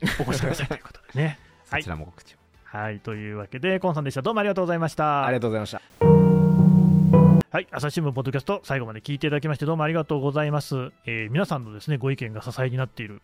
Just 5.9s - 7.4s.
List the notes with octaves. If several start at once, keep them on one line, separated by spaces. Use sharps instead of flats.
F#2 D#3 F#3 A#4
F#2 D#3 F#3
F#2 D#3 F#3 B4